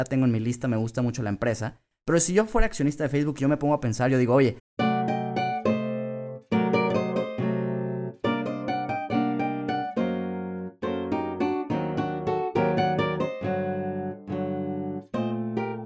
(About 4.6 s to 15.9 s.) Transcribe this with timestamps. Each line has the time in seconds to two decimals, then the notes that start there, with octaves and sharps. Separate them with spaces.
4.79 C3 F#3 A3 D5 F#5
5.08 D#5 G5
5.36 D5 F#5
5.65 C3 F#3 A3 C5 D#5
6.51 C3 F#3 A3 A#4 D5
6.73 A#4 D5
6.90 D5
6.94 C5 D#5
7.16 C5 D#5
7.38 C3 F#3 A3
8.24 C3 G3 A#3 D4 A#4 D5
8.46 C5 D#5
8.68 D5 F#5
8.89 D#5 G5
9.10 C3 G3 A#3 D4 D5 F#5
9.39 D#5 G5
9.68 D5 F#5
9.96 F#2 F#3 A#3 C5 D#5
10.82 F#2 F#3 A#3 A4 C5
11.12 D#4 G4
11.40 D4 F#4
11.70 D#2 D#3 F#3 C4 D#4
11.97 D4 F#4
12.27 F#4 A4
12.55 D#2 D#3 F#3 C4 G4 A#4
12.77 D5 F#5
12.98 A#4 D5
13.20 C5 D#5
13.41 G2 D3 F#3
14.27 G2 D3 F#3
15.14 A#2 A3 C4 C5 D#5
15.57 G4 A#4